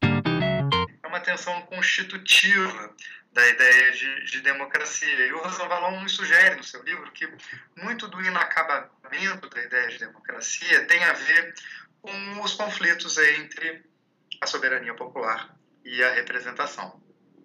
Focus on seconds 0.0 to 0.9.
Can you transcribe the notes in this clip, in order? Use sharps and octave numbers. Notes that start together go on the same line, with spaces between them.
G#2 D3 G3 A#3
C2 E3 D#4 G4
C#2 F#3 E5
C#3
F2 A#4 C6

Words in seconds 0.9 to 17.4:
é uma tensão constitutiva da ideia de, de democracia. E o Rosanvallon nos sugere no seu livro que muito do inacabamento da ideia de democracia tem a ver com os conflitos entre a soberania popular e a representação.